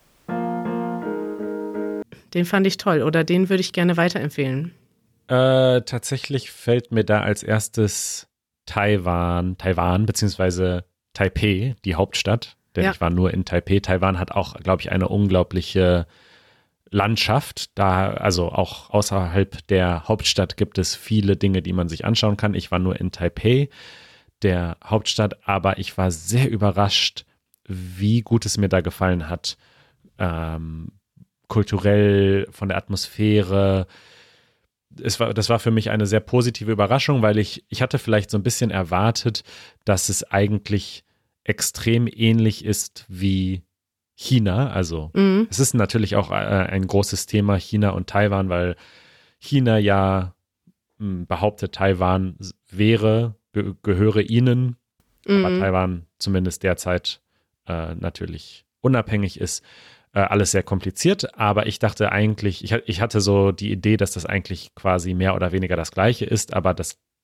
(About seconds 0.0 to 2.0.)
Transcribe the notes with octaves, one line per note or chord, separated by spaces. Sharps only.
F3 A#3 F4
F3 A#3 F4
G#3 D#4 A#4
G#3 D#4 A#4
G#3 D#4 A#4